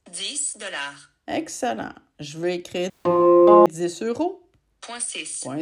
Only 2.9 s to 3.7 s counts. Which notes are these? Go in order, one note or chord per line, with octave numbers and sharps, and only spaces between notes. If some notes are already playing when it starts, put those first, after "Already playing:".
F3
G#3